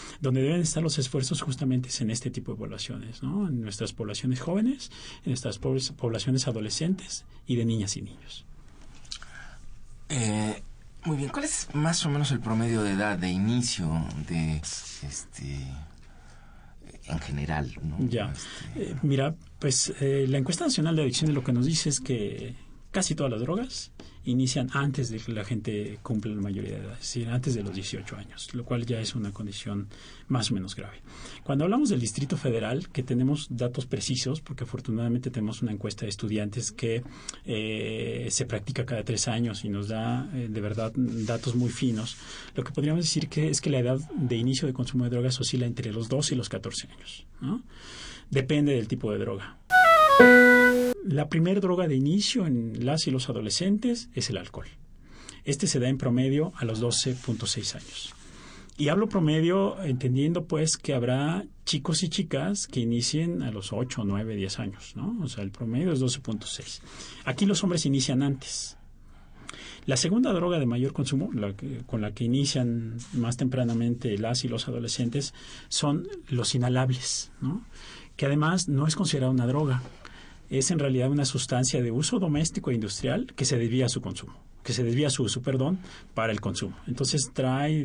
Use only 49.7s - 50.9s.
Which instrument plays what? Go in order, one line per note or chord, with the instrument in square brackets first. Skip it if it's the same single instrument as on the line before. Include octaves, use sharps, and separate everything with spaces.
[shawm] F#5
E5
D#5
C#5
[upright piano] B3 [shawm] B4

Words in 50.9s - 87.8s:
La primera droga de inicio en las y los adolescentes es el alcohol. Este se da en promedio a los 12.6 años. Y hablo promedio entendiendo pues que habrá chicos y chicas que inicien a los 8, 9, 10 años, ¿no? O sea, el promedio es 12.6. Aquí los hombres inician antes. La segunda droga de mayor consumo, la que- con la que inician más tempranamente las y los adolescentes, son los inhalables, ¿no? que además no es considerada una droga, es en realidad una sustancia de uso doméstico e industrial que se desvía a su consumo, que se desvía su uso, perdón, para el consumo. Entonces trae